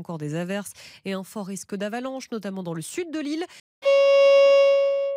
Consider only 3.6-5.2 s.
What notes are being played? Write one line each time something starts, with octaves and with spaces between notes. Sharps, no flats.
C#5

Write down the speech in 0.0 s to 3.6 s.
encore des averses et un fort risque d'avalanche, notamment dans le sud de l'île.